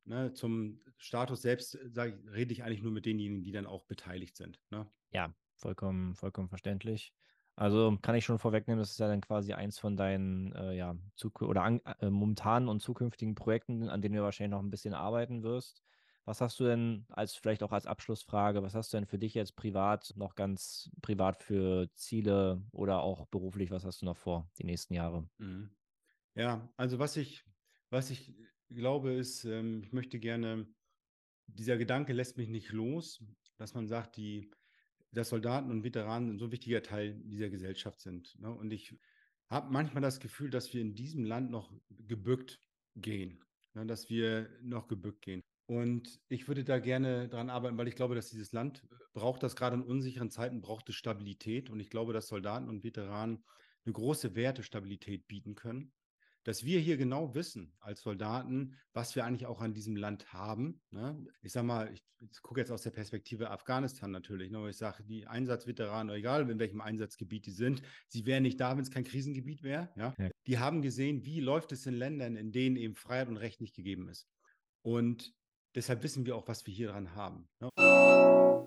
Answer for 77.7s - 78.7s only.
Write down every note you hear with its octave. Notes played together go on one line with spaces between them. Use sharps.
B2 F#3 C#4 E4 E6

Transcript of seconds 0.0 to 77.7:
Ne? Zum Status selbst äh, sag, rede ich eigentlich nur mit denjenigen, die dann auch beteiligt sind. Ne? Ja, vollkommen, vollkommen verständlich. Also kann ich schon vorwegnehmen, das ist ja dann quasi eins von deinen äh, ja, oder an, äh, momentanen und zukünftigen Projekten, an denen du wahrscheinlich noch ein bisschen arbeiten wirst. Was hast du denn als vielleicht auch als Abschlussfrage, was hast du denn für dich jetzt privat noch ganz privat für Ziele oder auch beruflich, was hast du noch vor die nächsten Jahre? Mhm. Ja, also was ich, was ich glaube, ist, ähm, ich möchte gerne, dieser Gedanke lässt mich nicht los, dass man sagt, die, dass Soldaten und Veteranen ein so wichtiger Teil dieser Gesellschaft sind. Ne? Und ich habe manchmal das Gefühl, dass wir in diesem Land noch gebückt gehen, ne? dass wir noch gebückt gehen. Und ich würde da gerne dran arbeiten, weil ich glaube, dass dieses Land braucht das gerade in unsicheren Zeiten, braucht es Stabilität. Und ich glaube, dass Soldaten und Veteranen eine große Wertestabilität bieten können. Dass wir hier genau wissen als Soldaten, was wir eigentlich auch an diesem Land haben. Ne? Ich sage mal, ich, ich gucke jetzt aus der Perspektive Afghanistan natürlich. Ne? Ich sage, die Einsatzveteranen, egal in welchem Einsatzgebiet die sind, sie wären nicht da, wenn es kein Krisengebiet wäre. Ja? ja? Die haben gesehen, wie läuft es in Ländern, in denen eben Freiheit und Recht nicht gegeben ist. Und deshalb wissen wir auch, was wir hier dran haben. Ne?